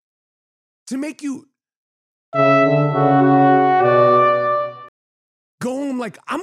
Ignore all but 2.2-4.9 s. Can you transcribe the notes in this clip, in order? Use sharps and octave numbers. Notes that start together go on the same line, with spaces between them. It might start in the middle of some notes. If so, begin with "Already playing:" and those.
C#3 E5
D3
C#3 F#4
F#4
B2 D5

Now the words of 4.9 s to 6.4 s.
go home like I'm.